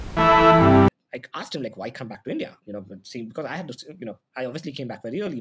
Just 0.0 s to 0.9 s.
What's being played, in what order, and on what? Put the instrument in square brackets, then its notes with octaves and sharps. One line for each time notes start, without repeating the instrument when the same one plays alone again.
[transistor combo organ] E3 A3 E4
[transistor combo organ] G2 [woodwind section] C3 C4